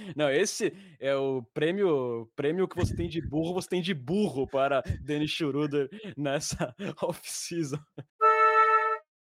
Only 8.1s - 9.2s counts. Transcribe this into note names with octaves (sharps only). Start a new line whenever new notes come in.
A4 D#5 E6